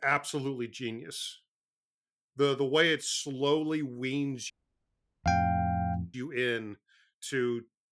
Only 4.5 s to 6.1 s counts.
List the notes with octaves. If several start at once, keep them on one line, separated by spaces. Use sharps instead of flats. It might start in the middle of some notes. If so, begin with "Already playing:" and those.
F2 A2 F5 G5